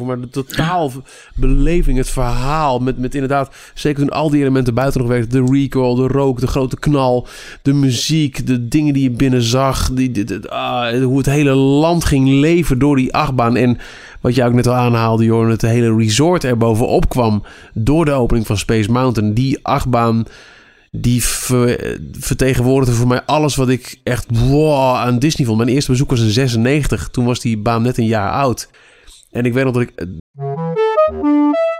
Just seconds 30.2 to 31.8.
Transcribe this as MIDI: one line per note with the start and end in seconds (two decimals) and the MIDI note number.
30.37 30.55 49
30.55 30.71 52
30.76 30.94 69
30.96 31.05 75
31.09 31.19 39
31.22 31.52 62
31.53 31.75 76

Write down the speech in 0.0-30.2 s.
Maar de totaalbeleving, het verhaal... Met, met inderdaad, zeker toen al die elementen buiten nog werkten... de recoil, de rook, de grote knal... de muziek, de dingen die je binnen zag... Die, die- die- ah, hoe het hele land ging leven door die achtbaan. En wat jij ook net al aanhaalde, Jorn... het hele resort er bovenop kwam... door de opening van Space Mountain. Die achtbaan die ver- vertegenwoordigde voor mij alles wat ik echt wow, aan Disney vond. Mijn eerste bezoek was in 96. Toen was die baan net een jaar oud. En ik weet nog dat ik,